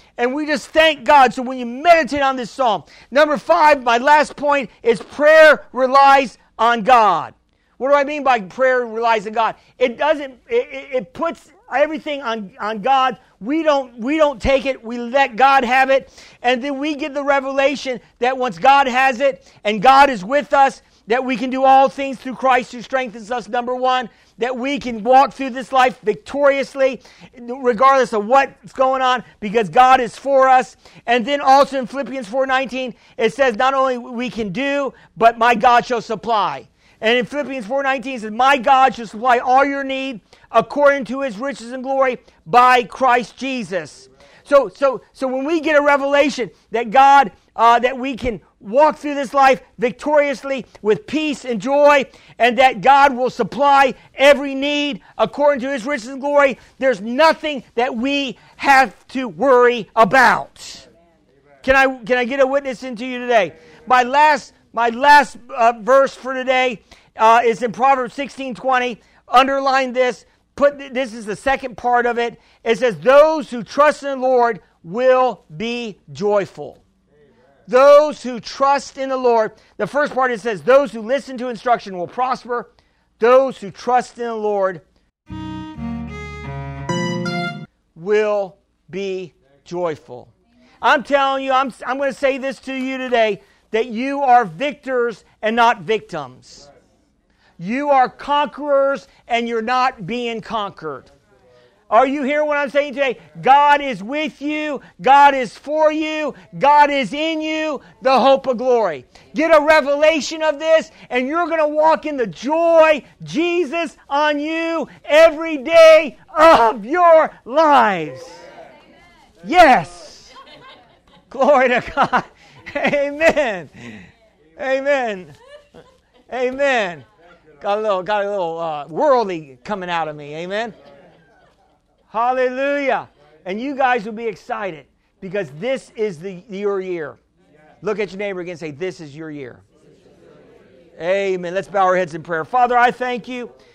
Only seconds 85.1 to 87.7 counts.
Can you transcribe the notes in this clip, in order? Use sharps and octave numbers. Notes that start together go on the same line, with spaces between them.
B1 F#2 D#4
D2 F#3 A#3
G#4
C#3
B2 D#3 F3 G#3 A#3 B3 B5
D3 E3 G3 F5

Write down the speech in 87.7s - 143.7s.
will be joyful. I'm telling you, I'm, I'm going to say this to you today that you are victors and not victims. You are conquerors and you're not being conquered. Are you hearing what I'm saying today? God is with you. God is for you. God is in you, the hope of glory. Get a revelation of this, and you're going to walk in the joy, Jesus on you every day of your lives. Yes. Glory to God. Amen. Amen. Amen. Got a little, got a little uh, worldly coming out of me. Amen. Hallelujah. And you guys will be excited because this is the your year. Look at your neighbor again and say, This is your year. Amen. Let's bow our heads in prayer. Father, I thank you